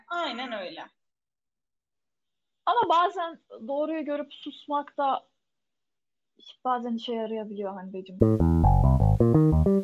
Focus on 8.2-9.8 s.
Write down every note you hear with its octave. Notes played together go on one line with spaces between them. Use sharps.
A2
E2
F#1
C2
G#1
A#2
D#3
D#2
G3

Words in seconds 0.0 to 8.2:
Aynen öyle. Ama bazen doğruyu görüp susmak da bazen işe yarayabiliyor Hande'cim.